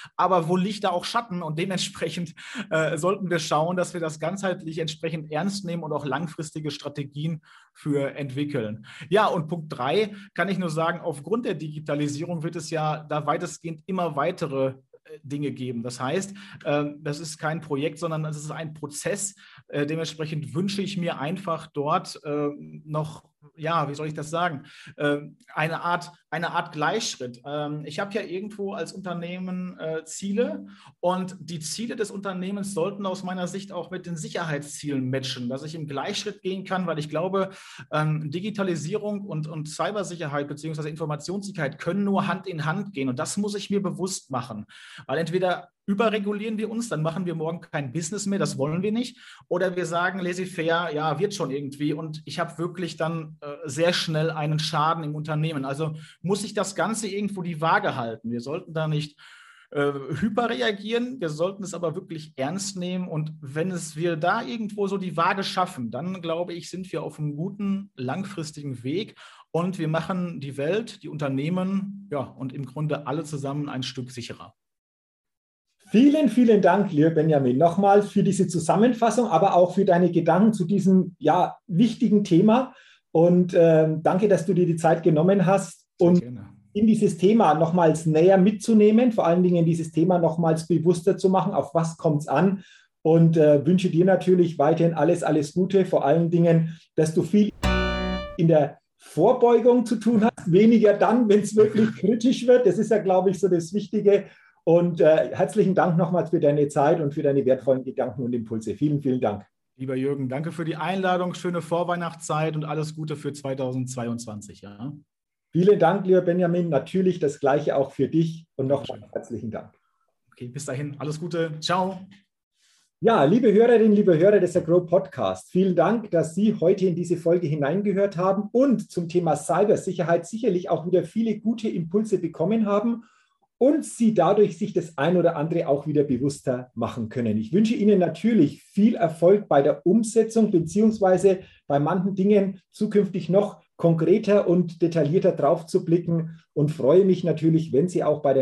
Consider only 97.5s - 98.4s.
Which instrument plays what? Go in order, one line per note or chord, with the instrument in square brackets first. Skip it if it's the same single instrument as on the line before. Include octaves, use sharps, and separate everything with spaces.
[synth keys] B1 [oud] F#3 [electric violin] D5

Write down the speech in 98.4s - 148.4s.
in der Vorbeugung zu tun hast, weniger dann, wenn es wirklich kritisch wird. Das ist ja, glaube ich, so das Wichtige. Und äh, herzlichen Dank nochmals für deine Zeit und für deine wertvollen Gedanken und Impulse. Vielen, vielen Dank. Lieber Jürgen, danke für die Einladung, schöne Vorweihnachtszeit und alles Gute für 2022. Ja. Vielen Dank, lieber Benjamin. Natürlich das Gleiche auch für dich und nochmal herzlichen Dank. Okay, bis dahin, alles Gute. Ciao. Ja, liebe Hörerinnen, liebe Hörer des Agro Podcast, vielen Dank, dass Sie heute in diese Folge hineingehört haben und zum Thema Cybersicherheit sicherlich auch wieder viele gute Impulse bekommen haben und Sie dadurch sich das ein oder andere auch wieder bewusster machen können. Ich wünsche Ihnen natürlich viel Erfolg bei der Umsetzung beziehungsweise bei manchen Dingen zukünftig noch konkreter und detaillierter drauf zu blicken und freue mich natürlich, wenn Sie auch bei der